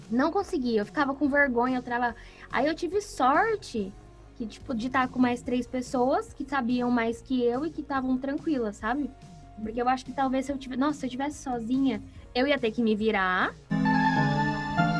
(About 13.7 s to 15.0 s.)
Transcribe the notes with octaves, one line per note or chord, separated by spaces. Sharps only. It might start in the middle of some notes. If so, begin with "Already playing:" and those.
Already playing: E3 G#3 C4 A6
A5 A6
G#5 G#6
A5 A6
D3 G#3 D4
E3 A3 D4 F5 F6